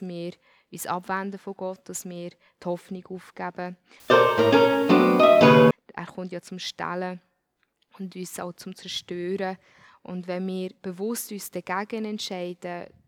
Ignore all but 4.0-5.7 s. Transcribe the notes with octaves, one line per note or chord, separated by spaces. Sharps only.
A4 A#4 C5 D5
A2 A#4
C#4 A4 A#4
F#3 A3 B3 C4 D4
D#5 E5
D#2 C#3 B4 C#5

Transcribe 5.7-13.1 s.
Er kommt ja zum Stellen und uns auch zum Zerstören. Und wenn wir bewusst uns dagegen entscheiden,